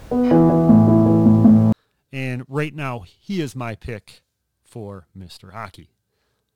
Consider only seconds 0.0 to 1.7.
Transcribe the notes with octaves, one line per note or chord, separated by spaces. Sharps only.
B3
E3
E3
A2
E4
E3
A2
A2